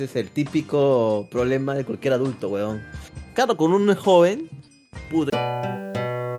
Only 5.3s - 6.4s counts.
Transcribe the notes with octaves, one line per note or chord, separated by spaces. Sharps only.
B2 B4 D5
G3
B2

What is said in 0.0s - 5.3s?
es el típico problema de cualquier adulto, weón. Claro, con un joven, puta,